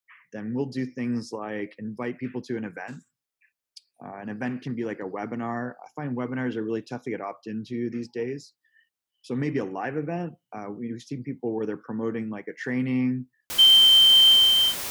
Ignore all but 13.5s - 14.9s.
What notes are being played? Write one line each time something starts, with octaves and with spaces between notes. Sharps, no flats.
G7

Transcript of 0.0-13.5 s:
then we'll do things like invite people to an event. Uh, an event can be like a webinar. I find webinars are really tough to get opt into these days. So maybe a live event. Uh, we've seen people where they're promoting like a training